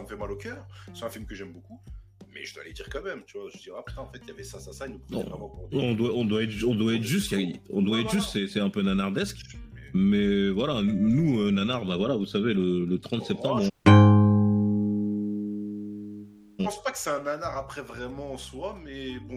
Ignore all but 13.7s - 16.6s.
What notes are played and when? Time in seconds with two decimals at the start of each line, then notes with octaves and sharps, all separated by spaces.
13.86 G#2 G5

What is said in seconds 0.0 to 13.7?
me fait mal au cœur. C'est un film que j'aime beaucoup, mais je dois les dire quand même, tu vois. Je dis, ah putain, en fait, il y avait ça, ça, ça, il nous des- On doit, on doit être, on doit être juste, on doit être juste, c'est, c'est un peu nanardesque. Mais- voilà, nous, euh, Nanar, bah voilà, vous savez, le, le 30 septembre, Oh, je